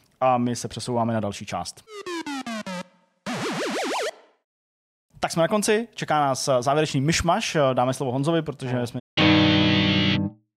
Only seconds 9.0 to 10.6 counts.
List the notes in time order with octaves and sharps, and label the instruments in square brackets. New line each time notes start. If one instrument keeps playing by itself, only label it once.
[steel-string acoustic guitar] G2 D#3 [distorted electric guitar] B2 F#3